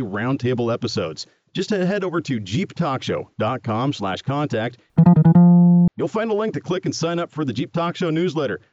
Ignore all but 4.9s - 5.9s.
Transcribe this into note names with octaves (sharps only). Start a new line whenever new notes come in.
E3
F3
D#3
E3
F3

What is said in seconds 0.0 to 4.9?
roundtable episodes. Just head over to jeeptalkshow.com slash contact.